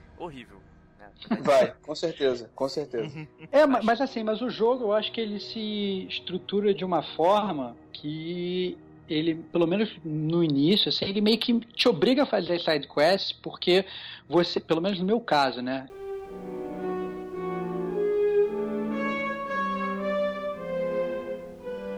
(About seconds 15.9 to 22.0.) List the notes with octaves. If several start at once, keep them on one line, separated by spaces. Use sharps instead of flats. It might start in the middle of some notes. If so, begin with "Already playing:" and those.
Already playing: G4
D#3 F#3 B3 D4
F#4
F3 A#3 D4 F#4
G#4
E3 A3 D4
C#5
G3 C4 C#5
D5
F3 G#3 B3 C5
G3 A#3 D4 B4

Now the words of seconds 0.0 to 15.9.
horrível. né? Vai, com certeza, com certeza. É, ma- mas assim, mas o jogo eu acho que ele se estrutura de uma forma que ele, pelo menos no início, assim, ele meio que te obriga a fazer side quests, porque você, pelo menos no meu caso, né?